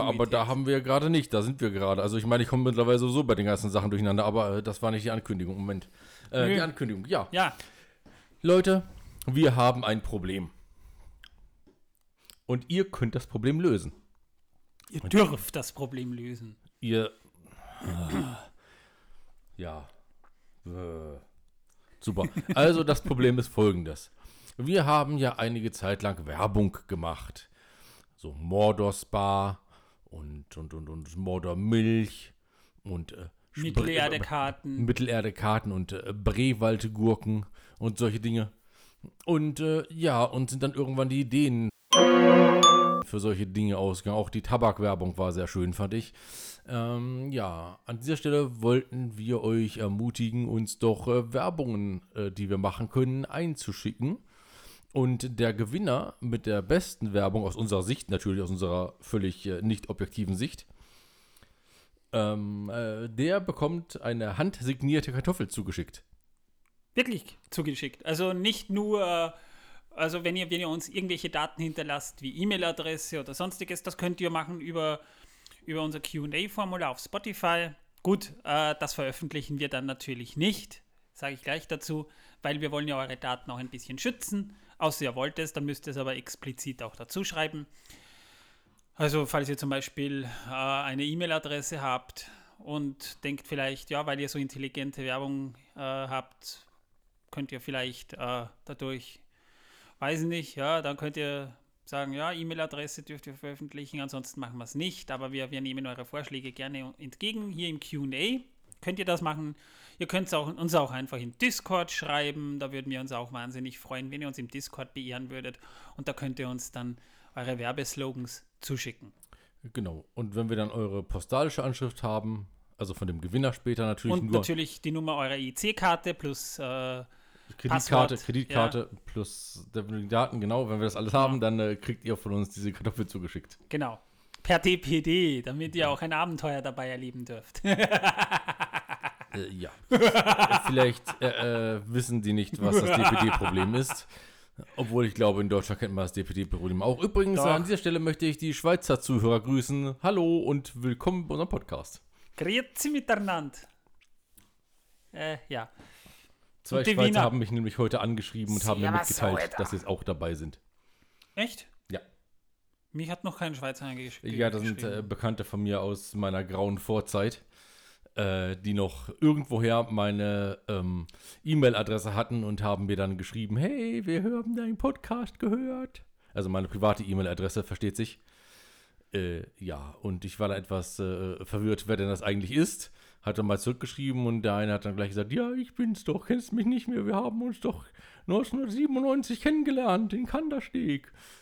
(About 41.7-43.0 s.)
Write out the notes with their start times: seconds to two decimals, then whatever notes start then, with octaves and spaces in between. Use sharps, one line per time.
41.93 F3 B3 C#5 C6
42.63 D6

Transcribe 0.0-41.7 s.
aber da haben wir gerade nicht, da sind wir gerade. Also ich meine, ich komme mittlerweile sowieso bei den ganzen Sachen durcheinander, aber äh, das war nicht die Ankündigung. Moment. Äh, die Ankündigung, ja. Ja. Leute, wir haben ein Problem. Und ihr könnt das Problem lösen. Ihr dürft das Problem lösen. Ihr. Äh, ja. Äh, super. Also das Problem ist folgendes. Wir haben ja einige Zeit lang Werbung gemacht. So Mordor Spa und, und, und, und Mordor Milch und äh, Mittelerde-Karten. Mittelerde-Karten und äh, Brewald-Gurken und solche Dinge. Und äh, ja, und sind dann irgendwann die Ideen